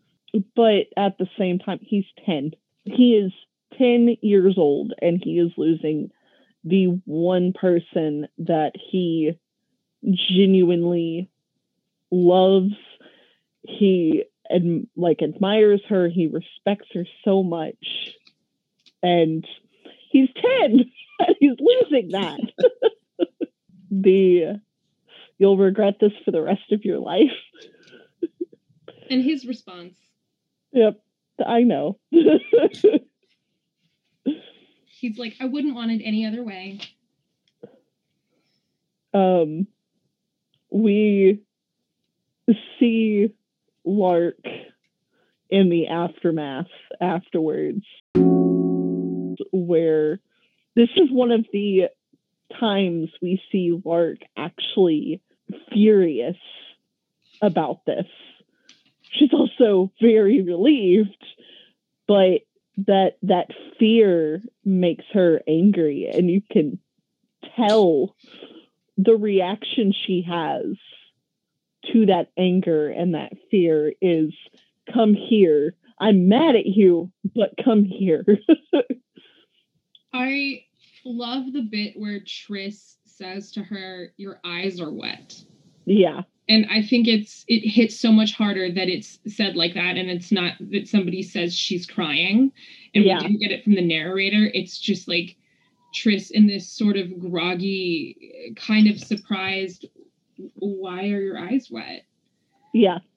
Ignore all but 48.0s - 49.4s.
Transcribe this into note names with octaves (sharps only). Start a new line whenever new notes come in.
F3 A3 C4 C#4 E4 F#4